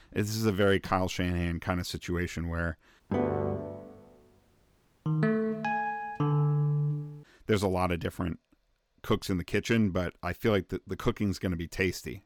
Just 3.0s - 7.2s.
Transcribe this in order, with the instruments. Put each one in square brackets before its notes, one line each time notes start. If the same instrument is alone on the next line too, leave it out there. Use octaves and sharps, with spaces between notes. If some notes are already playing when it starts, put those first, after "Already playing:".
[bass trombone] D2 [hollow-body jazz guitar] G2 B3
[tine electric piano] D#3
A3
G#5
D3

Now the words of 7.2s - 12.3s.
there's a lot of different cooks in the kitchen, but I feel like the, the cooking's going to be tasty,